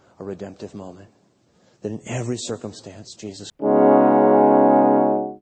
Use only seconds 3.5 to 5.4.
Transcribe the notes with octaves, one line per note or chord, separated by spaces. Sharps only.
C#3 G#3 B3 C#4 D#4 F#4